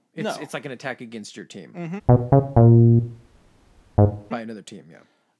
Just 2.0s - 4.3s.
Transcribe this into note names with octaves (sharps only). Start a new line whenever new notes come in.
B2
C#3
A#2
G#2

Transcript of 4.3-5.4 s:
by another team, yeah.